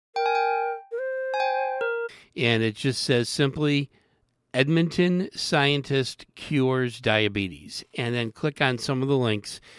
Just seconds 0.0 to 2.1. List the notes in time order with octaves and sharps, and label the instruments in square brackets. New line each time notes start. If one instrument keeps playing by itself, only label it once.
[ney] A#4 [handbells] G5
[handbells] G#5
G5
[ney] A#4
C5
[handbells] G#5
G5
A#4